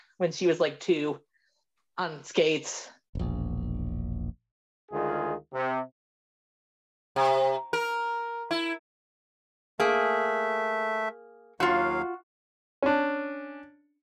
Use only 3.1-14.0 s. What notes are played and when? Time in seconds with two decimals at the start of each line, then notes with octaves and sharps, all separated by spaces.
3.15 E1 A#1
4.91 D2 D#3 G#3 F4 G#4
5.54 C3
7.16 C3
7.73 A#4
8.51 E4
9.80 A3 A#3 G#4 E5
11.60 D#2 F#3 F4 F#4 F5
12.82 C#4 D4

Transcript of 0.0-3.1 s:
when she was like two on skates.